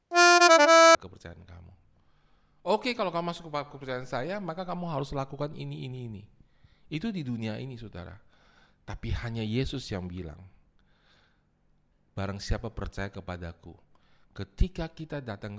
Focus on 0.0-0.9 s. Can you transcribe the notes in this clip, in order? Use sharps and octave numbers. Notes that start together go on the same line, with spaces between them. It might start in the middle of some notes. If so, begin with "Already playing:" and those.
F4
F4
E4
D4
E4